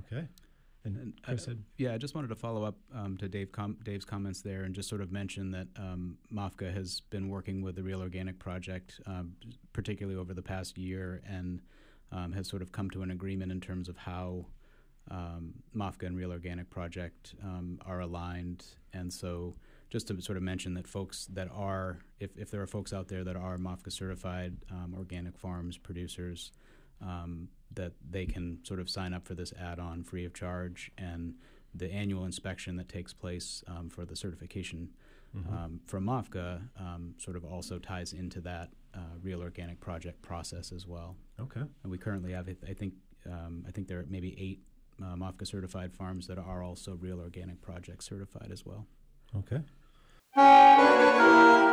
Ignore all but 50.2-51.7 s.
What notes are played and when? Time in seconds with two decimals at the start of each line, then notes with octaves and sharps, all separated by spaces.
50.37 C#4 G4 C#5 G5
50.77 A#3 D4 F#4 B4 C#5
50.98 B4
51.13 B4
51.18 A#3 E4 G4 A#4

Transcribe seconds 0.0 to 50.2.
Okay. And I said, yeah, I just wanted to follow up um, to Dave com- Dave's comments there, and just sort of mention that um, MOFGA has been working with the Real Organic Project, um, particularly over the past year, and um, has sort of come to an agreement in terms of how um, MOFGA and Real Organic Project um, are aligned. And so, just to sort of mention that folks that are, if, if there are folks out there that are MOFGA certified um, organic farms producers, um, that they can sort of sign up for this add on free of charge. And the annual inspection that takes place um, for the certification mm-hmm. Um, from MOFGA sort of also ties into that uh, Real Organic Project process as well. Okay. And we currently have, I think, I think there are maybe eight uh, MOFGA certified farms that are also Real Organic Project certified as well. Okay.